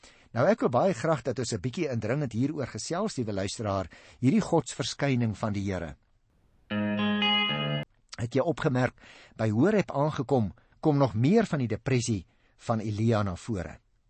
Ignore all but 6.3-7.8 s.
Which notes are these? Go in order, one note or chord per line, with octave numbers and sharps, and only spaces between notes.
G#2
G#3
G#4
D2